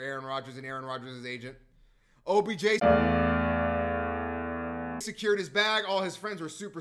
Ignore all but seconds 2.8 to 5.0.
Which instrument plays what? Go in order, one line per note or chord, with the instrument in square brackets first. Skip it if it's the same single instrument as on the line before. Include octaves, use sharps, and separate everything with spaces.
[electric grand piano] E2 A3 D5 F5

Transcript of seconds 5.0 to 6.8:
secured his bag. All his friends were super